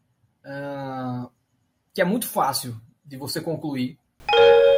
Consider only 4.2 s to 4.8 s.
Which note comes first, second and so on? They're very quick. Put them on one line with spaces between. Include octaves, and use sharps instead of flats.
G#5 A#4 C#5